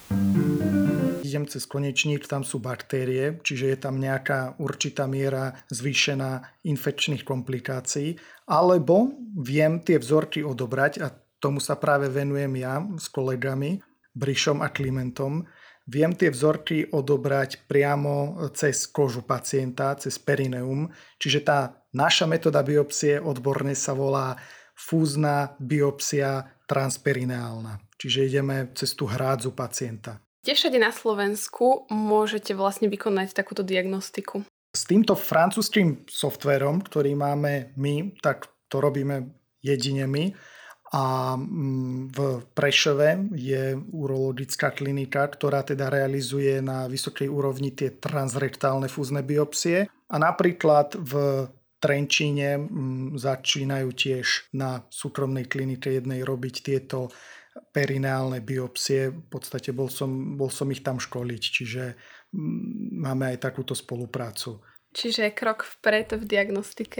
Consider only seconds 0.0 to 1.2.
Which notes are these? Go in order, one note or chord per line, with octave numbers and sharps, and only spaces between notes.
G2
D3 F3
G2 D#4
D4
D3 F3 D4
C4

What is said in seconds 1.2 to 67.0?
idem cez konečník, tam sú baktérie, čiže je tam nejaká určitá miera zvýšená infekčných komplikácií, alebo viem tie vzorky odobrať a tomu sa práve venujem ja s kolegami, Brišom a Klimentom, Viem tie vzorky odobrať priamo cez kožu pacienta, cez perineum, čiže tá naša metóda biopsie odborne sa volá fúzna biopsia transperineálna. Čiže ideme cez tú hrádzu pacienta. Kde všade na Slovensku môžete vlastne vykonať takúto diagnostiku? S týmto francúzským softverom, ktorý máme my, tak to robíme jedine my a mm, v Prešove je urologická klinika, ktorá teda realizuje na vysokej úrovni tie transrektálne fúzne biopsie a napríklad v Trenčíne mm, začínajú tiež na súkromnej klinike jednej robiť tieto perineálne biopsie. V podstate bol som, bol som ich tam školiť, čiže mm, máme aj takúto spoluprácu. Čiže krok vpred v diagnostike